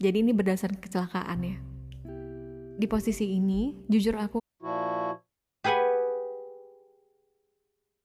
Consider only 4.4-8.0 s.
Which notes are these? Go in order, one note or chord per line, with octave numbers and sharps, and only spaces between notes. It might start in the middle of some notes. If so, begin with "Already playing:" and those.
A#2 F3 E4 F#4
G4 G#4 B4 F#5 G#5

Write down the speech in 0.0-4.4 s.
jadi ini berdasar kecelakaan ya. Di posisi ini, jujur aku